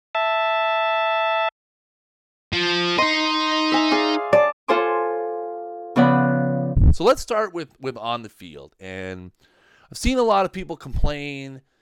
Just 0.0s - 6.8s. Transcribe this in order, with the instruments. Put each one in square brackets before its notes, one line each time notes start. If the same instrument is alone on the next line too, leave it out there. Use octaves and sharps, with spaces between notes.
[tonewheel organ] E5 A5
[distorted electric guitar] F3
[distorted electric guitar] D#4 D#5 [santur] C6
[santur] E5 G#5
G#4 D5 F5
[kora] D5 [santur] A5
[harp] F4 A4 C5 G#5 C6 D6
C#3 F3 B3 D5 F#5 B5